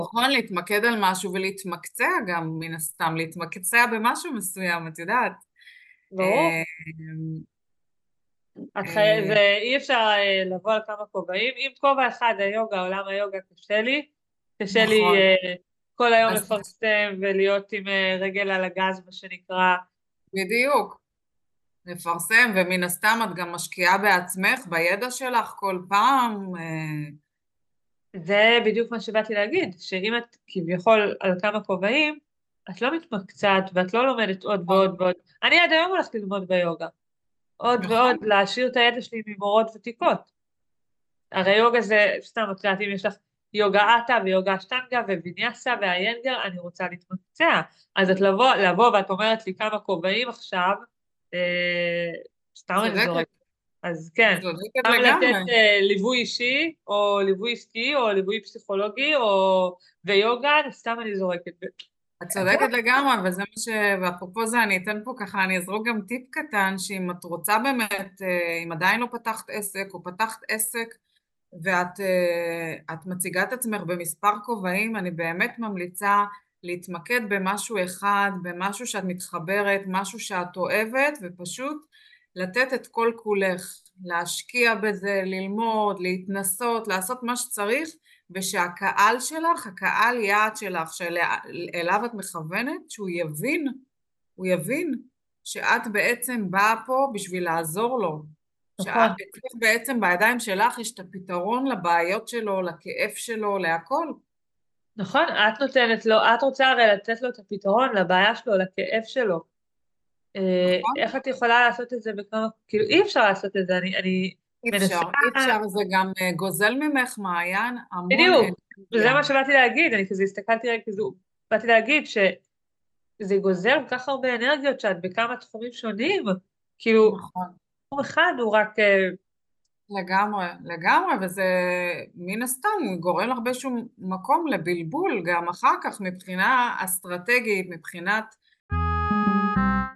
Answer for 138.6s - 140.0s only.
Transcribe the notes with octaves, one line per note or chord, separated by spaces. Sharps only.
E2 G#4
G#3
G3 G#3
B1 G3 C4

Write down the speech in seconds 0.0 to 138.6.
נכון, להתמקד על משהו ולהתמקצע גם, מן הסתם, להתמקצע במשהו מסוים, את יודעת. ברור. אה, אה. זה אי אפשר אה, לבוא על כמה כובעים. אם כובע אחד היוגה, עולם היוגה קשה לי, קשה לי נכון. אה, כל היום אז לפרסם ולהיות עם אה, רגל על הגז, מה שנקרא. בדיוק, לפרסם, ומן הסתם את גם משקיעה בעצמך, בידע שלך כל פעם. אה, זה בדיוק מה שבאתי להגיד, שאם את כביכול על כמה כובעים, את לא מתמקצעת ואת לא לומדת עוד ועוד ועוד. אני עד היום הולכת ללמוד ביוגה. עוד נכון, ועוד, להעשיר את הידע שלי ממורות ותיקות. הרי יוגה זה, סתם, את יודעת, אם יש לך יוגה אטה ויוגה אשטנגה וויניאסה והיינגר, אני רוצה להתמקצע. אז את לבוא, לבוא ואת אומרת לי כמה כובעים עכשיו, אה, סתם אני זורקת. אז כן, גם. לתת אה, ליווי אישי, או ליווי עסקי, או ליווי פסיכולוגי, או ויוגה, סתם אני זורקת. את צודקת לגמרי, וזה מה ש... ואפרופו זה, אני אתן פה ככה, אני אזרוק גם טיפ קטן, שאם את רוצה באמת, אה, אם עדיין לא פתחת עסק, או פתחת עסק, ואת אה, מציגה את עצמך במספר כובעים, אני באמת ממליצה להתמקד במשהו אחד, במשהו שאת מתחברת, משהו שאת אוהבת, ופשוט לתת את כל כולך, להשקיע בזה, ללמוד, להתנסות, לעשות מה שצריך, ושהקהל שלך, הקהל יעד שלך, שאליו את מכוונת, שהוא יבין, הוא יבין שאת בעצם באה פה בשביל לעזור לו. נכון, שאת אצלך בעצם בידיים שלך יש את הפתרון לבעיות שלו, לכאב שלו, להכל. נכון, את נותנת לו, את רוצה הרי לתת לו את הפתרון לבעיה שלו, לכאב שלו. אה, נכון? איך את יכולה לעשות את זה בכמה, כאילו אי אפשר לעשות את זה, אני, אני אי אפשר, אי אפשר, זה גם אה, גוזל ממך, מעיין, המון בדיוק, וזה אנרגיה. מה שבאתי להגיד, אני כזה הסתכלתי רגע כזו, באתי להגיד שזה גוזל כל כך הרבה אנרגיות שאת בכמה תחומים שונים, כאילו נכון. תחום אחד הוא רק, אה, לגמרי, לגמרי, וזה מן הסתם גורם לך באיזשהו מקום לבלבול גם אחר כך מבחינה אסטרטגית, מבחינת,